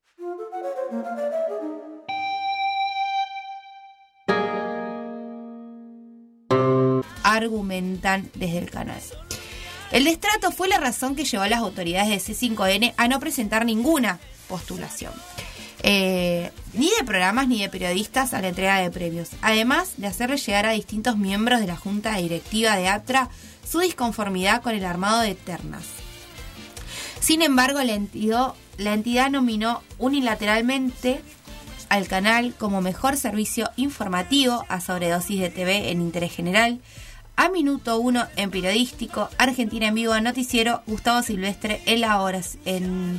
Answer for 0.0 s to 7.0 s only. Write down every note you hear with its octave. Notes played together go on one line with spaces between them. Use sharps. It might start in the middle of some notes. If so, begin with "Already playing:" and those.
F4
A4
F#5
C#5
C5
A#3
F5
D5
E5
G#4
D#4
G5
A#3 G#4 D#5
C3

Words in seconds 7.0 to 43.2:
argumentan desde el canal. El destrato fue la razón que llevó a las autoridades de C5N a no presentar ninguna postulación. Eh, ni de programas ni de periodistas a la entrega de premios, además de hacerle llegar a distintos miembros de la junta directiva de ATRA su disconformidad con el armado de ternas. Sin embargo, la entidad, la entidad nominó unilateralmente al canal como mejor servicio informativo a sobredosis de TV en interés general, A Minuto 1 en Periodístico, Argentina en Vivo en Noticiero, Gustavo Silvestre en, labores, en